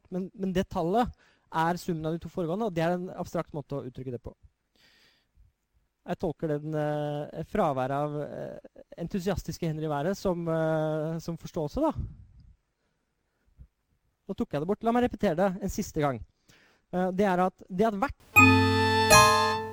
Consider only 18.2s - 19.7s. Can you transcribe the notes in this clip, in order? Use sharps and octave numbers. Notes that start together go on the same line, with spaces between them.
G2 A3 C4 A5 D#6
D#5 G#5 C6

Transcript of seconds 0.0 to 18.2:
Men, men, det tallet er summen av de to foregående, og det er en abstrakt måte å uttrykke det på. Jeg tolker den eh, fraværet av eh, entusiastiske hender i været som, eh, som, forståelse, da. Nå tok jeg det bort. La meg repetere det en siste gang. Eh, det er at, det at hvert